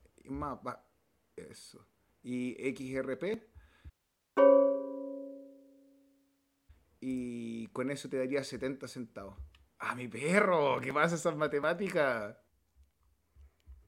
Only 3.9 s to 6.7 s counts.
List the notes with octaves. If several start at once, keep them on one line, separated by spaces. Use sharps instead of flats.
C#4 G4 G#4 C5 C#5 B5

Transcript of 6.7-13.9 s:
y con eso te daría 70 centavos. ¡Ah, mi perro! ¿Qué pasa esas matemáticas?